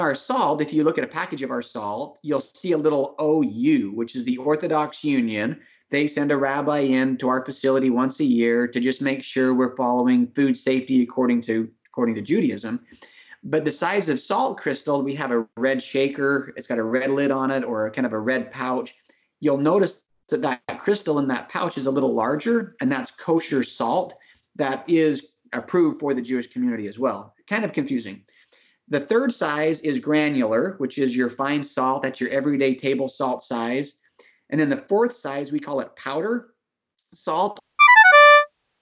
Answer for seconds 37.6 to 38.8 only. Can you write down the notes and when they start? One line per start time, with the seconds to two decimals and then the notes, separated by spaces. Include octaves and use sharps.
37.80 D6
37.88 B5
37.96 A5
38.04 F#5
38.13 D5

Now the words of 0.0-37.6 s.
our salt, if you look at a package of our salt, you'll see a little OU, which is the Orthodox Union. They send a rabbi in to our facility once a year to just make sure we're following food safety according to according to Judaism. But the size of salt crystal, we have a red shaker. It's got a red lid on it or kind of a red pouch. You'll notice that that crystal in that pouch is a little larger, and that's kosher salt that is approved for the Jewish community as well. Kind of confusing. The third size is granular, which is your fine salt. That's your everyday table salt size. And then the fourth size, we call it powder salt,